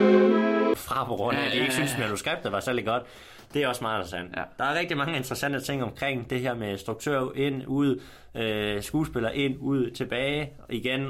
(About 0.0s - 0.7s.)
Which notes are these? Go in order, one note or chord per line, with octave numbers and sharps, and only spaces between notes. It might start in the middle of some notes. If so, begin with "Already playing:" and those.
Already playing: G#3 C4 F#4 C5
A3 C4 E4 G#4